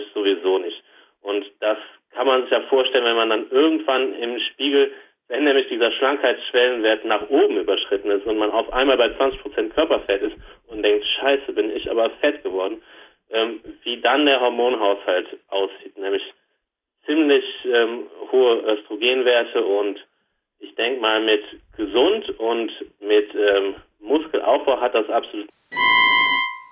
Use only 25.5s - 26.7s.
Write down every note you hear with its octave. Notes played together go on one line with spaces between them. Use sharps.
B5 C6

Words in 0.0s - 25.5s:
ich sowieso nicht. Und dass kann man sich ja vorstellen, wenn man dann irgendwann im Spiegel, wenn nämlich dieser Schlankheitsschwellenwert nach oben überschritten ist und man auf einmal bei 20% Körperfett ist und denkt, scheiße, bin ich aber fett geworden, ähm, wie dann der Hormonhaushalt aussieht, nämlich ziemlich ähm, hohe Östrogenwerte und ich denke mal mit gesund und mit ähm, Muskelaufbau hat das absolut